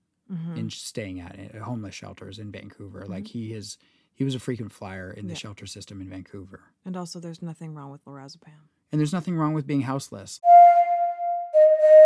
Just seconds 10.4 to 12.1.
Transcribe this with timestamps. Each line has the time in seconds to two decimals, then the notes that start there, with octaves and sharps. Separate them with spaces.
10.45 F5
11.54 D#5
11.81 D#5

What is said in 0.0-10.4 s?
Mm-hmm. in staying at, homeless shelters in Vancouver. Like he is, he was a frequent flyer in the Yeah. shelter system in Vancouver. And also, there's nothing wrong with lorazepam. And there's nothing wrong with being houseless.